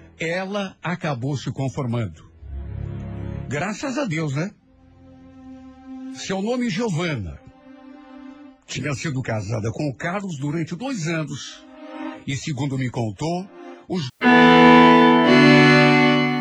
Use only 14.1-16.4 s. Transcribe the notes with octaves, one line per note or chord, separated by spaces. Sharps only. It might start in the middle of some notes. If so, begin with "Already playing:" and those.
E3 B3 E4 A4
D3 B3 D4 F#4